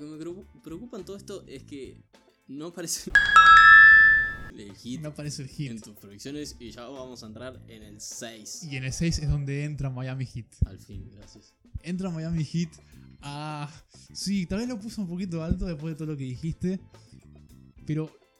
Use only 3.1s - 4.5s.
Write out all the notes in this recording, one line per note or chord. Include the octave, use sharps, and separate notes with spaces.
G#6
G#6
E6
G#6
A6